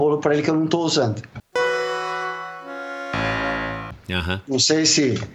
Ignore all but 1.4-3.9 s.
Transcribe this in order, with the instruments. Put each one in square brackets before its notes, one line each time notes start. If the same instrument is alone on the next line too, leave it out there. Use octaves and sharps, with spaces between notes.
[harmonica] E3 F#4 C#5 [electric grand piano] B4
[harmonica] C#4 F4
[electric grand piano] A1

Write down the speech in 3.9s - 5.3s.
Aham. Não sei se.